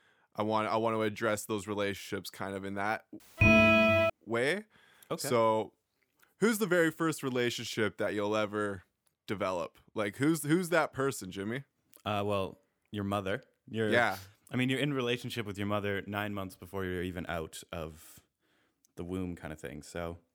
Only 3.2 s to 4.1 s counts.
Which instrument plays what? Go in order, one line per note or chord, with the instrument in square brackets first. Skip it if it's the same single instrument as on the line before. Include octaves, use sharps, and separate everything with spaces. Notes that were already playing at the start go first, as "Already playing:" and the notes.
[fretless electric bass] G2 A3 [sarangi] E4 [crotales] D#7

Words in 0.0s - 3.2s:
i want i want to address those relationships kind of in that